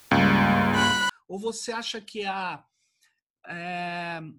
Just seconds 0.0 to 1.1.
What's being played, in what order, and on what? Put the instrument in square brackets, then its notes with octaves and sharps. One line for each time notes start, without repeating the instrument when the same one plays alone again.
[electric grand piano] C#2 [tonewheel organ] G2 A#3 C6 [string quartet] G3
[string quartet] B5 F#6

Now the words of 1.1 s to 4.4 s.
ou você acha que a, é,